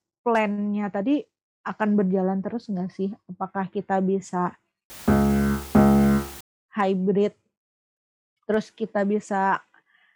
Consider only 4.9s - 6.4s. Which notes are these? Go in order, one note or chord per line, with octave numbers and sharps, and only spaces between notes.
C#2
C#2